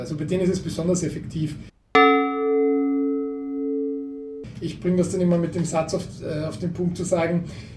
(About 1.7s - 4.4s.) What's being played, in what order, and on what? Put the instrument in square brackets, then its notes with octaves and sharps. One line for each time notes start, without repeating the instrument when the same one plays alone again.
[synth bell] C#4 A4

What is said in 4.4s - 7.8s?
Ich bringe das dann immer mit dem Satz auf, äh, auf den Punkt zu sagen,